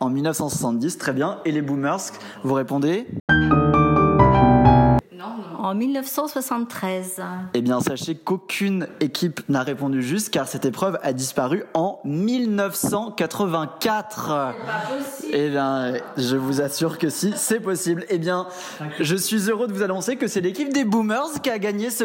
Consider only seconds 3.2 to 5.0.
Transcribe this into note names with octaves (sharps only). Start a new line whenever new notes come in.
D#2 G6
D3 D#6
D#2 D6
G3 D6
C2 B5
G5
B2
G5
C2 G#5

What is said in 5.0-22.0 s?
Non, non. En 1973. Eh bien, sachez qu'aucune équipe n'a répondu juste, car cette épreuve a disparu en 1984. Eh bien, je vous assure que si, c'est possible. Eh bien, je suis heureux de vous annoncer que c'est l'équipe des boomers qui a gagné ce